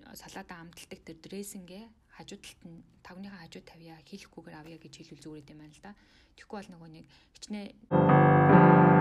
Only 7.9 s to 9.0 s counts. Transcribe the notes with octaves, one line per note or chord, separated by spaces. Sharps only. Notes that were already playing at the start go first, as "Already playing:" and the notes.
Already playing: G1 G2 F3 C5
G1
G2 F3